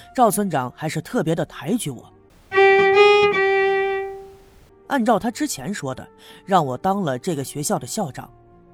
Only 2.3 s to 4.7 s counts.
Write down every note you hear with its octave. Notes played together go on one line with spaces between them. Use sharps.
G4
G#4
G4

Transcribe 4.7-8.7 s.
按照他之前说的，让我当了这个学校的校长。